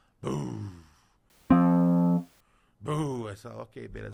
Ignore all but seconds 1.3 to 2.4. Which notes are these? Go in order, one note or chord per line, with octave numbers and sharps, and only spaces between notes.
F3 C4